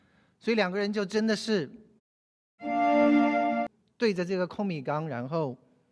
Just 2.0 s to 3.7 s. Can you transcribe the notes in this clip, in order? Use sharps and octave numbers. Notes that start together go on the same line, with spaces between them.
A#3 D4 F5